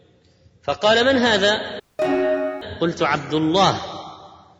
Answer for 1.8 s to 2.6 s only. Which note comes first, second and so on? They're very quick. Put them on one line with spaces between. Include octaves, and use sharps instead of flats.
D#5 F#4 C#4